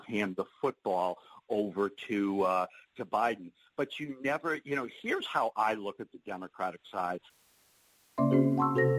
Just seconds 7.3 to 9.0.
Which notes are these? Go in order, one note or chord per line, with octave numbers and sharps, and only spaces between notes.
C#3 A#3 C#4 D5 E5 C6
C4 C#4 F#4 G#4 C5
F#5 A5 C6 C#6 E6
C3 F#4 A4 C5 A#6